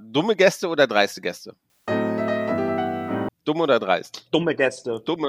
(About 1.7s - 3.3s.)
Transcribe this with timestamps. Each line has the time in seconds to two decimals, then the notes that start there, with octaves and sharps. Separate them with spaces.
1.88 A2 F#3 A3 C4 D#5
2.18 E5
2.28 D#5
2.47 G2 E3 B3 E5
2.58 G4
2.68 E5
2.78 F#5
3.08 A2 G3 C4 D#4